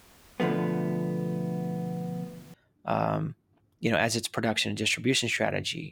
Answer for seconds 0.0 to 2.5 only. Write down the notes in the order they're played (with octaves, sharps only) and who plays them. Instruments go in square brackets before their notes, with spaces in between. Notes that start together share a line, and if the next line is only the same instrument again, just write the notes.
[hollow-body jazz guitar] B2 D3 F3 A3 B3